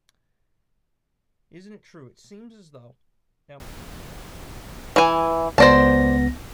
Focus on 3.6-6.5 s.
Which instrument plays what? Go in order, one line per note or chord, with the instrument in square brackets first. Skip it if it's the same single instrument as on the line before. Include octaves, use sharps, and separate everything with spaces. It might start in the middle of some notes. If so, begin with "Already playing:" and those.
[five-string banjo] E3 G#5
[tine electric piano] C#2 B3 A#6 [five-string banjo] C5 D5 A5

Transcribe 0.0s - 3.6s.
Isn't it true? It seems as though, now,